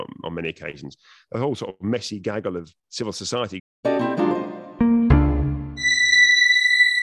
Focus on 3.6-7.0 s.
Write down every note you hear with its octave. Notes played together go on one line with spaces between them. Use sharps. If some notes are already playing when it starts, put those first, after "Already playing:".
C#4 F#4 G4 A4 D5 D#5
C4 E4 G4
F3 F#3 G#3 D4 F4
C5 D#5
A#3
C#2 C#3 D4
B6